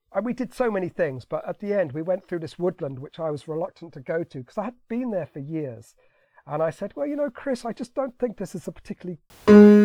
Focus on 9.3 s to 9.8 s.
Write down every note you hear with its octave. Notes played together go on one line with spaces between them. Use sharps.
G#3